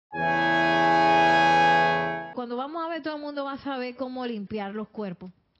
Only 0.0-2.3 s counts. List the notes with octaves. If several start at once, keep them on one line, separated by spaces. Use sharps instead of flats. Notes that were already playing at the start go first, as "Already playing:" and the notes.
E2 C#3 E3 A3 G#5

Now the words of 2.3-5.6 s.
Cuando vamos a ver, todo el mundo va a saber cómo limpiar los cuerpos,